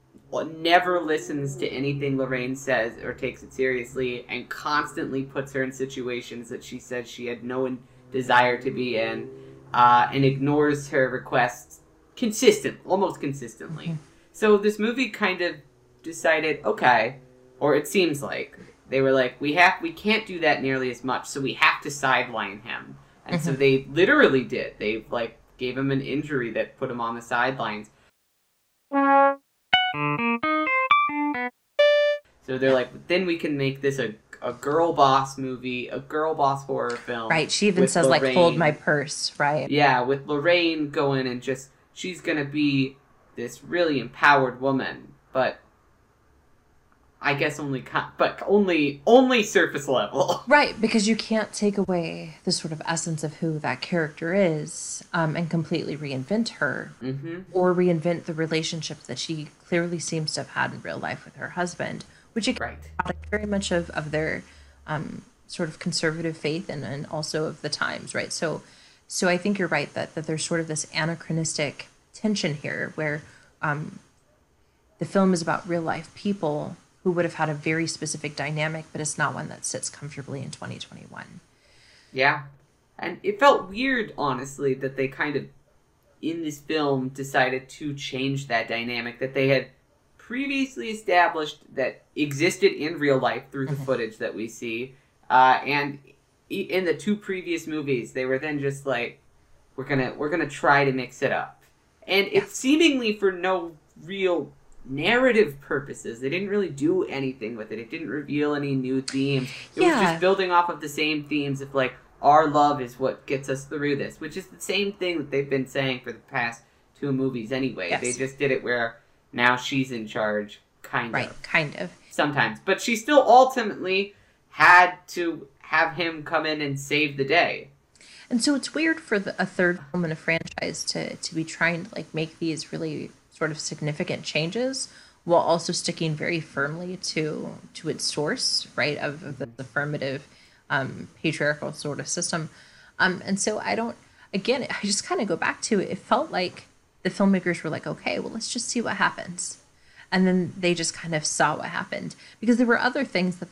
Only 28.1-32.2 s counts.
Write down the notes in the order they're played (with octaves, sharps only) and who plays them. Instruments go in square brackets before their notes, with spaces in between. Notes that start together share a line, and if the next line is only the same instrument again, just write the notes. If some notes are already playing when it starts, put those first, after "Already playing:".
[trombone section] C#4
[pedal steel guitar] F#5
D3
A#3
D#4
C5
D6
D4
B3
[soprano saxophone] D5